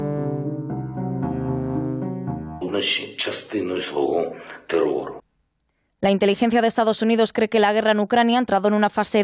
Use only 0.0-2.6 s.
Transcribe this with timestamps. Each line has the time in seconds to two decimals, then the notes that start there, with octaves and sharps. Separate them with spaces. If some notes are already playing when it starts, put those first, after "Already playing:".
Already playing: C2 D3 G3
0.17 C3
0.45 D#3
0.70 C2
0.96 C3 F#3
1.23 D#2
1.48 D#2
1.75 D#3
2.02 F#3
2.27 D#2